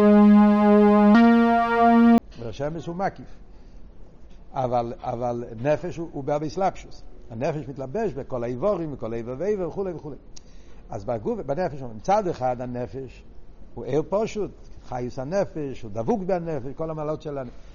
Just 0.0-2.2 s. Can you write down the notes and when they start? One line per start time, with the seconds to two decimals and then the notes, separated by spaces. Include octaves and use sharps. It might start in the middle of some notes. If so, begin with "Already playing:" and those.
Already playing: G#3
1.15 A#3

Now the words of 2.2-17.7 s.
והשמש הוא מקיף. אבל, אבל נפש הוא, הוא בא באסלאפשוס. הנפש מתלבש בכל האיבורים, בכל האיבר ואיבר וכולי וכולי. אז בגוף, בנפש, מצד אחד הנפש הוא ער פשוט, חיוס הנפש, הוא דבוק בנפש, כל המעלות של הנפש.